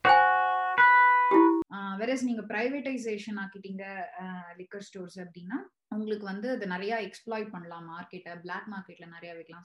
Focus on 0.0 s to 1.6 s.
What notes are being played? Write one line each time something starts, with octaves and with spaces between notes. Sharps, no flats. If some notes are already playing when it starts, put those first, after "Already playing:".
F#4 C5 G#5
B4
E4 G4